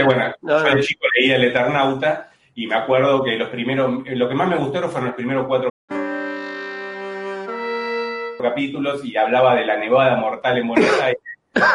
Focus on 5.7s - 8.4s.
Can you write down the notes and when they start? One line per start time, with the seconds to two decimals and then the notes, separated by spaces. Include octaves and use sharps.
5.91 G3 C4 D4 C#5
7.48 A#3 A#4 E5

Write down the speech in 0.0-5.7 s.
Sí. Bueno, No, yo no. de chico leía El Eternauta y me acuerdo que los primeros, lo que más me gustaron fueron los primeros cuatro